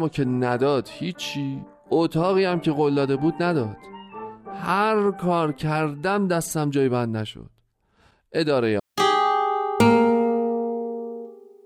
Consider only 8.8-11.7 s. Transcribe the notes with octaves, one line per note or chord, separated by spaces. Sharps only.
G4 G#4
A#3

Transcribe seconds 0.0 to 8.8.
و که نداد هیچی. اتاقی هم که قول داده بود نداد. هر کار کردم دستم جای بند نشد. اداره